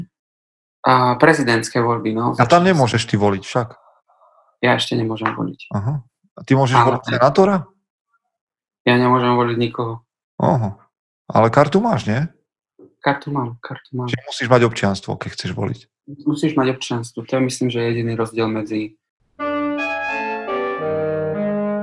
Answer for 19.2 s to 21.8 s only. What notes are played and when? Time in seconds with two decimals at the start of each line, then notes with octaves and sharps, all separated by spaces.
19.40 F#2 D4
19.78 E5 G#5
20.08 A3 C#4 F5 A5
20.48 B3 C#4 G4 D5
20.80 G2 D#3
21.33 G#3